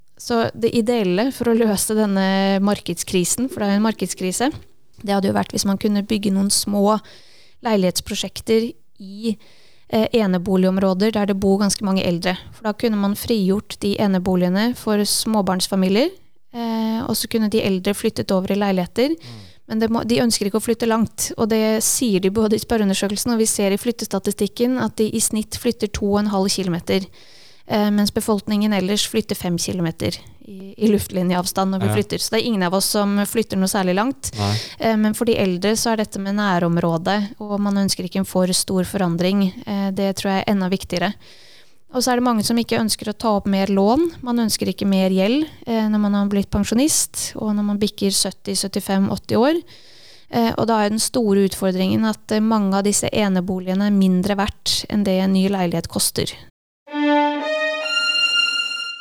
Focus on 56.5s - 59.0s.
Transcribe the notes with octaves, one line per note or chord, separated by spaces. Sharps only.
D4
D#5
F6